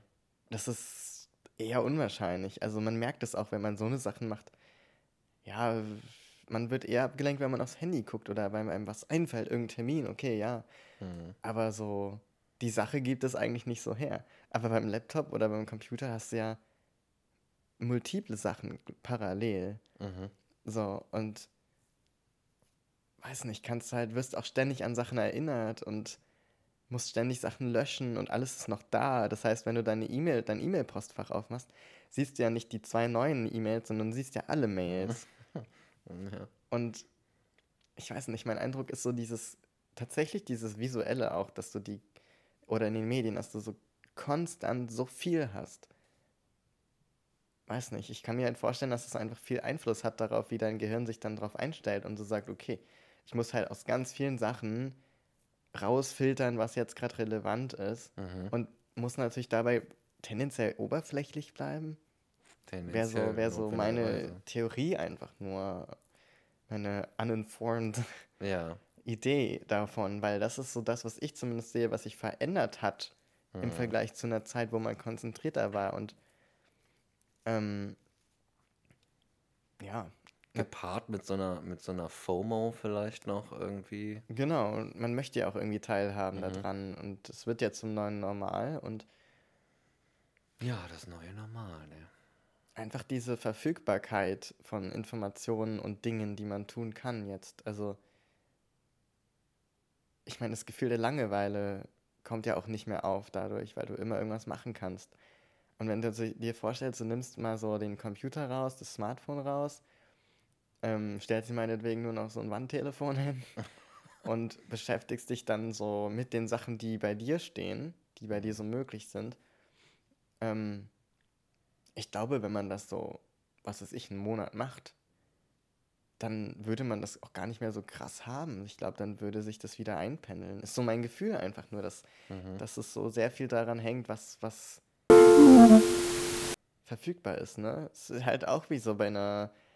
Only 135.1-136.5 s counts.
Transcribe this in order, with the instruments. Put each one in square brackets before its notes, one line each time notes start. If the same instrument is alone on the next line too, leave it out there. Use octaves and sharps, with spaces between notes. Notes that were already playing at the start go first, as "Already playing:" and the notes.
Already playing: [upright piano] F4 A4
[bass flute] D4
C4
A#3
A3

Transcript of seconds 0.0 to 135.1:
Das ist eher unwahrscheinlich. Also man merkt es auch, wenn man so eine Sachen macht. Ja, man wird eher abgelenkt, wenn man aufs Handy guckt oder wenn einem was einfällt, irgendein Termin, okay, ja. Aber so, die Sache gibt es eigentlich nicht so her. Aber beim Laptop oder beim Computer hast du ja multiple Sachen parallel. So, und weiß nicht, kannst halt, wirst auch ständig an Sachen erinnert und musst ständig Sachen löschen und alles ist noch da. Das heißt, wenn du deine E-Mail, dein E-Mail-Postfach aufmachst, siehst du ja nicht die zwei neuen E-Mails, sondern siehst ja alle Mails. Ja. Und ich weiß nicht, mein Eindruck ist so dieses, tatsächlich dieses Visuelle auch, dass du die, oder in den Medien, dass du so konstant so viel hast. Weiß nicht, ich kann mir halt vorstellen, dass es einfach viel Einfluss hat darauf, wie dein Gehirn sich dann darauf einstellt und so sagt, okay, ich muss halt aus ganz vielen Sachen rausfiltern, was jetzt gerade relevant ist und muss natürlich dabei tendenziell oberflächlich bleiben. Wäre Tendenziell so, wär so meine. Theorie einfach nur, meine uninformed Ja. Idee davon, weil das ist so das, was ich zumindest sehe, was sich verändert hat im Vergleich zu einer Zeit, wo man konzentrierter war und ähm, ja, Gepaart mit so einer, mit so einer FOMO vielleicht noch irgendwie. genau, und man möchte ja auch irgendwie teilhaben daran und es wird ja zum neuen Normal und Ja, das neue Normal, ne? einfach diese Verfügbarkeit von Informationen und Dingen, die man tun kann jetzt. Also, ich meine, das Gefühl der Langeweile kommt ja auch nicht mehr auf dadurch, weil du immer irgendwas machen kannst. Und wenn du dir vorstellst, du nimmst mal so den Computer raus, das Smartphone raus, ähm, stellst dir meinetwegen nur noch so ein Wandtelefon hin und beschäftigst dich dann so mit den Sachen, die bei dir stehen, die bei dir so möglich sind. Ähm, ich glaube, wenn man das so, was weiß ich, einen Monat macht, dann würde man das auch gar nicht mehr so krass haben. Ich glaube, dann würde sich das wieder einpendeln. Ist so mein Gefühl einfach nur, dass, mhm. dass es so sehr viel daran hängt, was, was